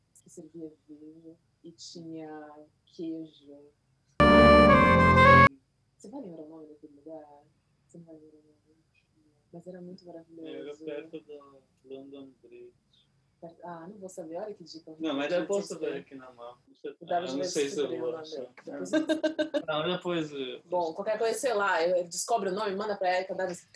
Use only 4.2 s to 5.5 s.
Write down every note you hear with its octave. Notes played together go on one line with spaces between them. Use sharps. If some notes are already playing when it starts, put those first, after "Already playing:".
Already playing: D2 D3 G3 A#3 D5
C#5
F1 F2 C3 C5
C5
C5
C#5